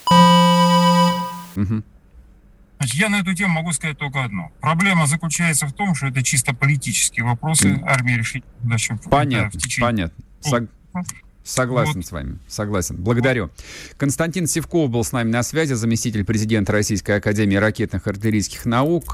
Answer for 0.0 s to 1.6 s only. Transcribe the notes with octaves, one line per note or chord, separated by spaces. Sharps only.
F3 B5